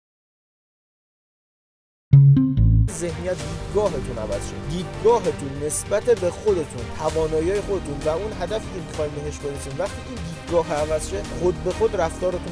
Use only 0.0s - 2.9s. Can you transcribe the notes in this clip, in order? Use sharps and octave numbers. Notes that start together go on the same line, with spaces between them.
C#3
C4
A1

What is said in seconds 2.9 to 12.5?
ذهنیت دیدگاه دیدگاهتون عوض شد دیدگاهتون نسبت به خودتون توانایی خودتون و اون هدفی که می‌خوایم بهش برسیم وقتی این دیدگاه عوض شه خود به خود رفتارتون